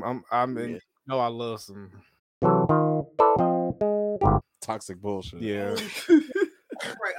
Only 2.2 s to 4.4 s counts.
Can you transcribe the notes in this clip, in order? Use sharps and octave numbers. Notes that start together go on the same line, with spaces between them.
C3 E3 F#3 A4
D#3 F4
E4 A4 B4 C5 D5
F3 C4 D#5
G#3
G1 G#2 G4